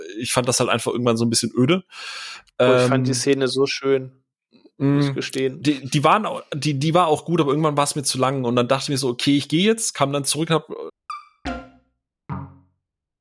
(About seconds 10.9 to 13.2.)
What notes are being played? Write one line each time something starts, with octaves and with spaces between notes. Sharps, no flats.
D6
B1 C4 F5
F#2 C#3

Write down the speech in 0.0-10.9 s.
ich fand das halt einfach irgendwann so ein bisschen öde. Oh, ich ähm, fand die Szene so schön muss ich mm. gestehen. Die, die waren, die, die war auch gut, aber irgendwann war es mir zu lang und dann dachte ich mir so, okay, ich gehe jetzt, kam dann zurück, hab äh,